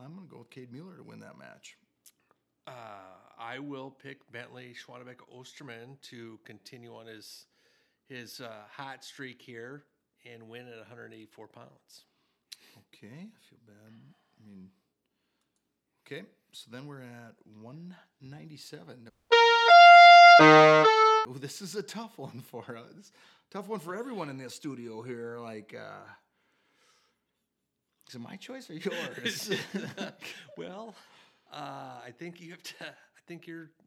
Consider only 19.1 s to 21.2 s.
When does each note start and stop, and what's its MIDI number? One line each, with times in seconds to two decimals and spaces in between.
19.31 19.65 70
19.68 20.38 77
20.39 20.82 51
20.84 21.21 69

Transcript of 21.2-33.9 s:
Oh, this is a tough one for us. Tough one for everyone in this studio here. Like, uh, is it my choice or yours? Well, uh, I think you have to. I think you're.